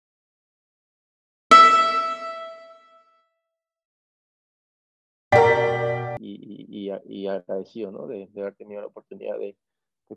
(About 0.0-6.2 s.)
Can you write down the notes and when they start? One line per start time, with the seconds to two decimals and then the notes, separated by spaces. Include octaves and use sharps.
1.51 E5
5.32 B2 A#4 D5 G5 B6